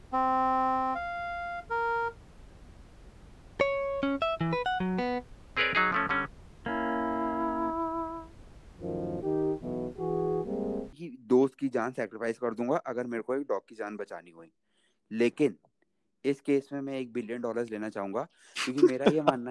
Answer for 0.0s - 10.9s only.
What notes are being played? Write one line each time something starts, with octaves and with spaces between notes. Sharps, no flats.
C4
F5
A#4
C#5
C#4
E5
E3
B4
F#5
F#3
B3
C4 G#4 A#4 B4 C#5 D5
F#3 D#4 G#4
F3 A3 C#4
D3 G3 C#4
A#3 C#4 E4
F#2 A2 D#3 F3
D#3 D#4 G4
B1 B2 E3
E3 F#4 G#4
G3 G#3 A#3 C4